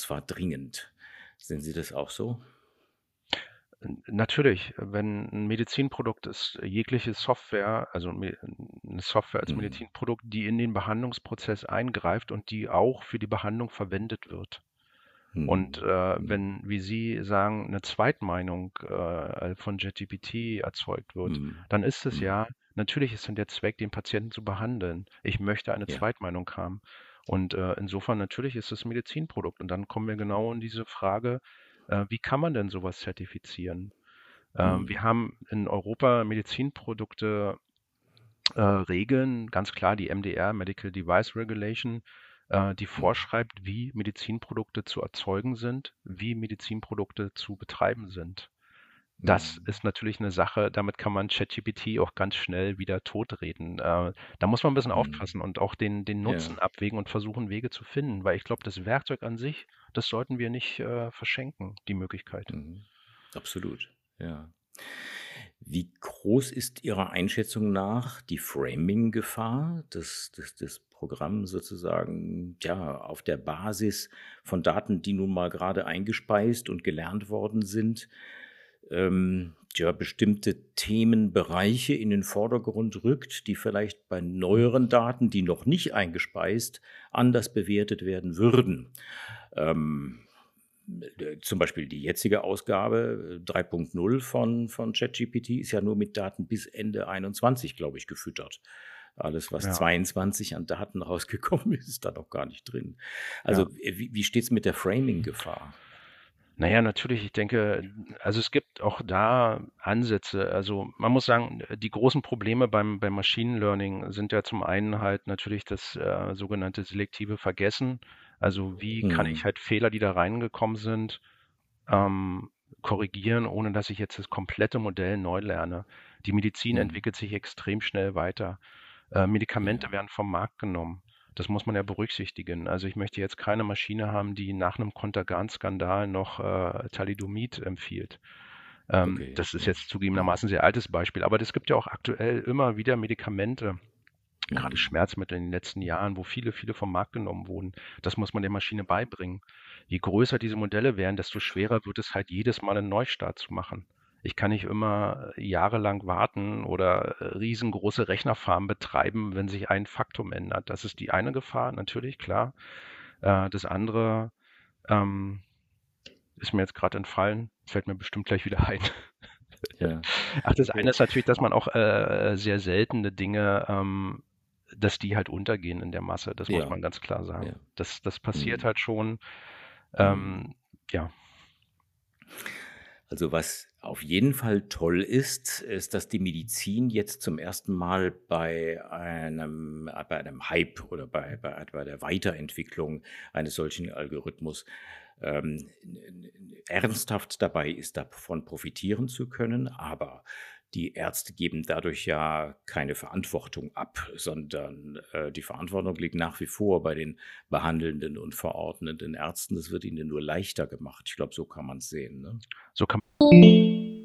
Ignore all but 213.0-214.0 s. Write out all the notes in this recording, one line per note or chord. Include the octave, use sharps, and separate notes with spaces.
D4
F3
A3